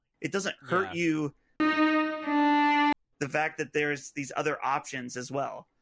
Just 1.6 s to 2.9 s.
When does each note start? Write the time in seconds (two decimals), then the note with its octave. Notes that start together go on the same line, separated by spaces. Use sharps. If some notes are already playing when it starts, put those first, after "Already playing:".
Already playing: D#4
2.26 D4